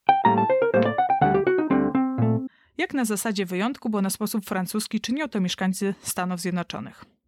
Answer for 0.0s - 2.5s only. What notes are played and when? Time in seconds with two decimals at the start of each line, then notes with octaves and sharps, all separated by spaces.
0.09 G5
0.25 A2 G3 A#3 A#5
0.38 A5
0.50 C5
0.62 A#4
0.74 A2 G3 A#3 C5
0.85 D5
0.98 F#5
1.10 G5
1.21 D2 D3 G3 F#5
1.34 G4
1.47 F#4
1.58 D#4
1.70 D2 D3 G3 C4
1.95 C4
2.18 A#2 A3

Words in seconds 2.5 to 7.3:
jak na zasadzie wyjątku, bo na sposób francuski czynią to mieszkańcy Stanów Zjednoczonych.